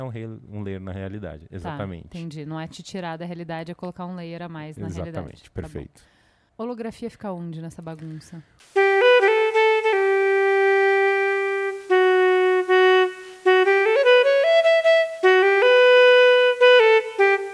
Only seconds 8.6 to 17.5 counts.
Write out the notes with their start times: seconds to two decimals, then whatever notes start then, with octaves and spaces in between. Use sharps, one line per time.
8.76 G4
9.01 B4
9.21 G4
9.28 A4
9.53 A4
9.83 A4
9.93 G4
11.90 F#4
12.67 F#4
13.46 F#4
13.65 G4
13.86 A4
13.96 C#5
14.04 B4
14.24 C#5
14.44 E5
14.64 E5
14.84 E5
15.23 F#4
15.43 G4
15.62 B4
16.60 B4
16.80 A4
17.18 G4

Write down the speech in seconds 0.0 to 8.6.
É um, rei- um layer na realidade, Tá, exatamente. entendi. Não é te tirar da realidade, é colocar um layer a mais na realidade. exatamente, Tá perfeito. Holografia fica onde nessa bagunça?